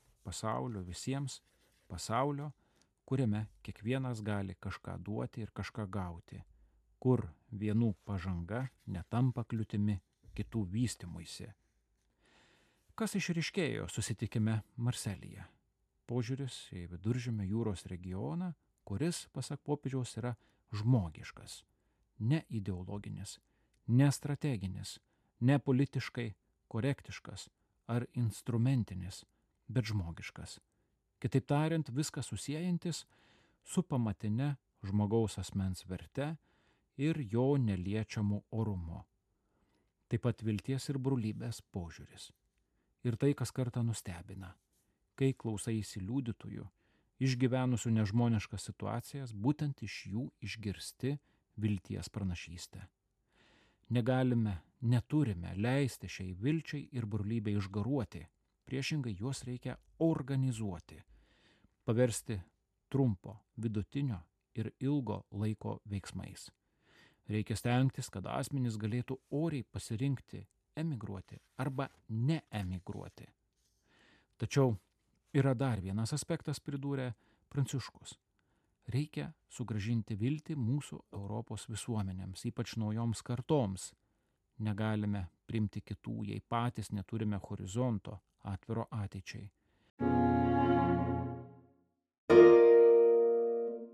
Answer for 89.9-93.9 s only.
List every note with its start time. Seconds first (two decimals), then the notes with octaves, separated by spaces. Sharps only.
90.00 F2 B2 B3 C#4 F4 G#4
92.30 A#3 F4 A#4 D5 D#5